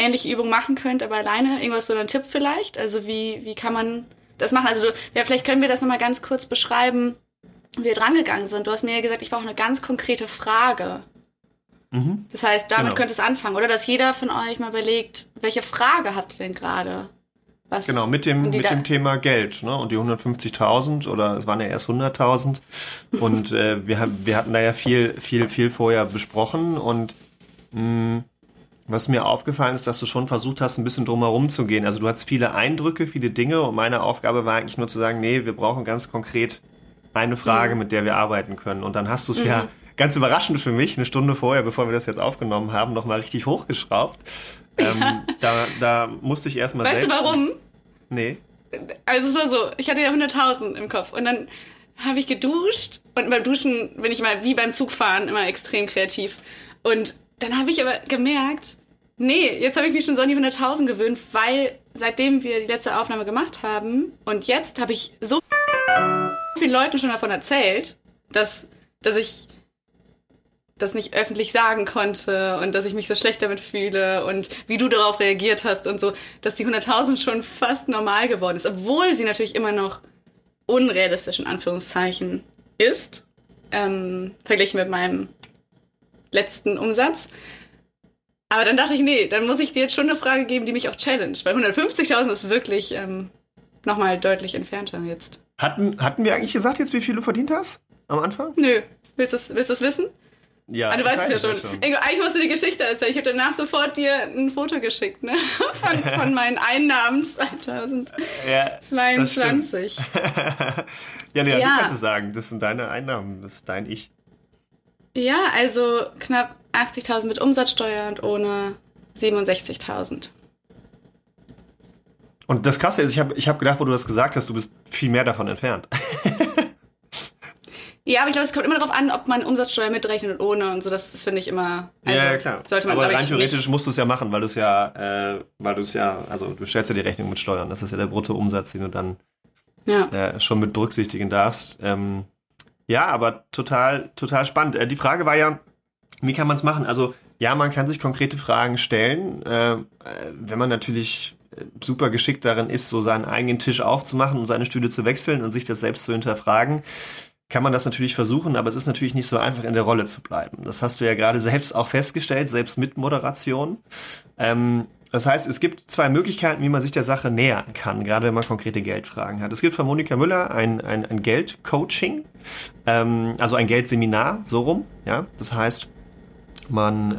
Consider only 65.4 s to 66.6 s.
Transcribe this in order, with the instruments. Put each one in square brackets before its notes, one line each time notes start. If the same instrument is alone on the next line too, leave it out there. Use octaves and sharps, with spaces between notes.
[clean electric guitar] D5
D5
C5
F#5
D3 F#3 E5